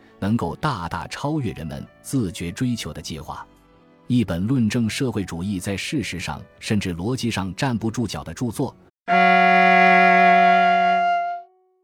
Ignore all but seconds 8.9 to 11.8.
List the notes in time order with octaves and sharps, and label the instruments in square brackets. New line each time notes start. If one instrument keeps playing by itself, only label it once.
[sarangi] F#3 [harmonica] F5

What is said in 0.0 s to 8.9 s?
能够大大超越人们自觉追求的计划。一本论证社会主义在事实上甚至逻辑上站不住脚的著作，